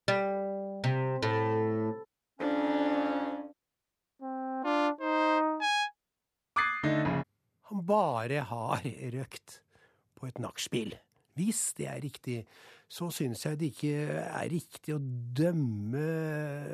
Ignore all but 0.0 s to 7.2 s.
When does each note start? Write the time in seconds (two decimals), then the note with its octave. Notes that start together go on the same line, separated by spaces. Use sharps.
0.08 G3
0.84 C3
1.23 A2
2.40 F2 C#4 D4
4.22 C4
4.64 D4 F4
5.00 D#4 C5
5.61 G#5
6.56 D6 D#6 F#6 G#6 A6 C7
6.83 D3 A3 D#4
7.05 A#1 C#3